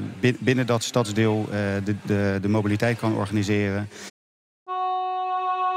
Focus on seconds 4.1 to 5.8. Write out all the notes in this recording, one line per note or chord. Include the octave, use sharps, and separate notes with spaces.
F#4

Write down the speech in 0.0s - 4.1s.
binnen dat stadsdeel de, de, de mobiliteit kan organiseren.